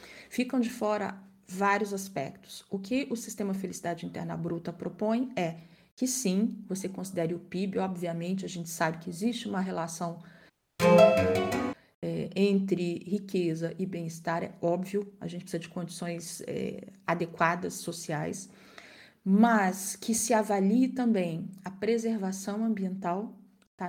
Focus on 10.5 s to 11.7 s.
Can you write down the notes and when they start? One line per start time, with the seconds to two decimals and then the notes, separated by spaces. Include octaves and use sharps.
10.80 F3 G#3 C5
10.98 E5
11.17 F#2
11.35 F#4
11.52 D2 B3 C#4